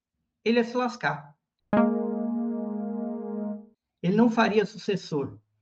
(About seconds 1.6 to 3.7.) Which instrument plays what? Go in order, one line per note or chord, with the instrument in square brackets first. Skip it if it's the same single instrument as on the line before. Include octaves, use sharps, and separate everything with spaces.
[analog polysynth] G#3 A#3